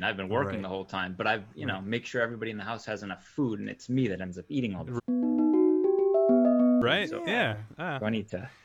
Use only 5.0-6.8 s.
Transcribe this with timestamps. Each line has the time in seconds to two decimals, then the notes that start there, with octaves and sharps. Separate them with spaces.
5.08 B3
5.23 D#4
5.38 D#4
5.53 F#4
5.68 F#4
5.84 G4
5.99 G4
6.14 E5
6.29 B3
6.45 D#5
6.59 B3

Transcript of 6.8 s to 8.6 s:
right? So, Yeah. Ah. so I need to.